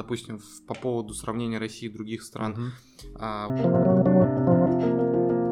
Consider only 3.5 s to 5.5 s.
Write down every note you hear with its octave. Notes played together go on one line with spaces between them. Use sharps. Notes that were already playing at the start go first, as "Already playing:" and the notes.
Already playing: C3
A#3
F3
C3
C3 F#3
F#3 D4
C3
C3
C3 F3
F3
A#3
A#3
F3
A#3